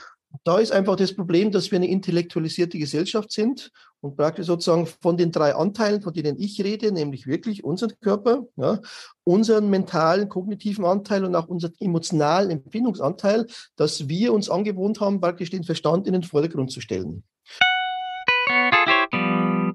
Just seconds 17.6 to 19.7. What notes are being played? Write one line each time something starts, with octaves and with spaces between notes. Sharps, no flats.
F#5
B4
B3 C#5
F4 G#4 A4
E4 G4 C5 C#5
F3 G3 B3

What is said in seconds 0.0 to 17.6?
Da ist einfach das Problem, dass wir eine intellektualisierte Gesellschaft sind und praktisch sozusagen von den drei Anteilen, von denen ich rede, nämlich wirklich unseren Körper, ja, unseren mentalen, kognitiven Anteil und auch unseren emotionalen Empfindungsanteil, dass wir uns angewohnt haben, praktisch den Verstand in den Vordergrund zu stellen.